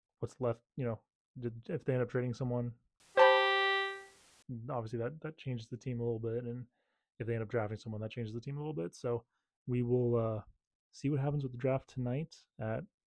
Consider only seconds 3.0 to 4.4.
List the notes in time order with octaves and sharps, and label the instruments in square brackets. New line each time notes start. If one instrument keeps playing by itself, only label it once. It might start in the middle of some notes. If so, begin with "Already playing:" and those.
[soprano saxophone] G4 [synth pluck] C5 A5 B5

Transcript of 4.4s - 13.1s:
obviously that that changes the team a little bit, and if they end up drafting someone, that changes the team a little bit. So we will uh, see what happens with the draft tonight at